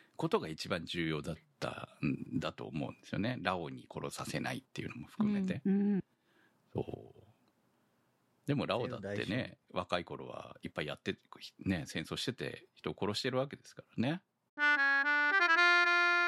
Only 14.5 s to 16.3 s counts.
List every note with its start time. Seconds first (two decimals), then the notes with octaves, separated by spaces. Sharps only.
14.60 D4
14.78 C#4
15.04 D4
15.32 G4
15.40 F4
15.48 E4
15.57 F4
15.85 F4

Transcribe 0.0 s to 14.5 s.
ことが一番重要だったんだと思うんですよね。ラオに殺させないっていうのも含めて。うん。うんそう。でもラオだってね、若い頃はいっぱいやって、ね、戦争してて人を殺してるわけですからね。